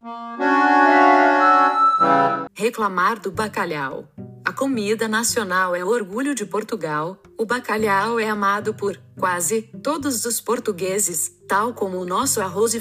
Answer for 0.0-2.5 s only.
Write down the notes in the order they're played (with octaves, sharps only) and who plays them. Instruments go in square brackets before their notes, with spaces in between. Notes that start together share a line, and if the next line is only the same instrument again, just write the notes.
[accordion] A#3
C#4 D4 F#4
[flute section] E5 F5
E6
[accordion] C#3 E3 G3